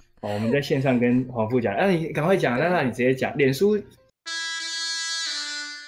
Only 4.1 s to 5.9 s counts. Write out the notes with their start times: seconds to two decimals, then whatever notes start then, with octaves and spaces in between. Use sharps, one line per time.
4.26 E4
4.60 E4
5.27 D4